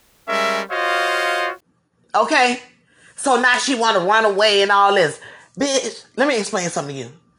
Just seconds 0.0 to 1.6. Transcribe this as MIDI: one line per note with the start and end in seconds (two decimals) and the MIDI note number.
0.28 0.61 55
0.28 0.61 56
0.28 0.61 61
0.28 0.61 70
0.28 0.61 76
0.71 1.51 65
0.71 1.51 66
0.71 1.51 72
0.71 1.51 73
0.71 1.51 75
0.71 1.51 77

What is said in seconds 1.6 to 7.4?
Okay? So now she want to run away and all this. Bitch, let me explain something to you.